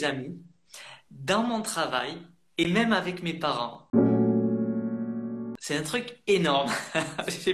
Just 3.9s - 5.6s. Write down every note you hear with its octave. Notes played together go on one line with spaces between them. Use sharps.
A#2 F#3 A3 C#4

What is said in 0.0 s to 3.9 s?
amis, dans mon travail, et même avec mes parents.